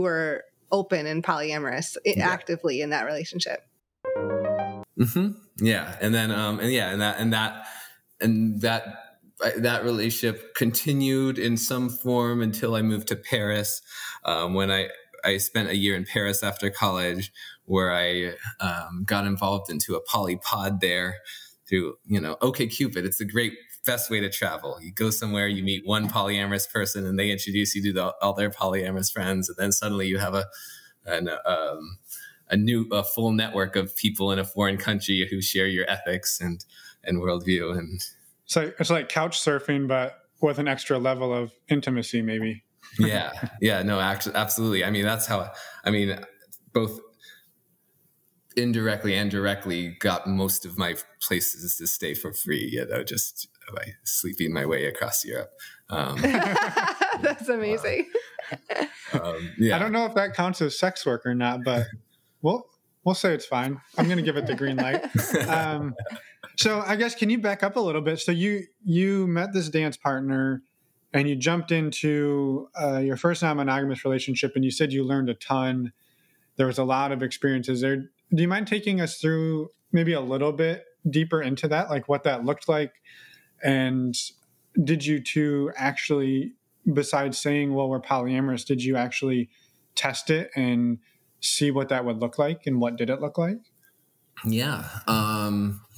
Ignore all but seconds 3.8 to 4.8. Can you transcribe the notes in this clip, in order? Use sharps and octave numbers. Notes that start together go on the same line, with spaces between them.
C5
G#2 G3 A#4
C#5
D#5
G5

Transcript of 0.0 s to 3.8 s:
were open and polyamorous yeah. actively in that relationship.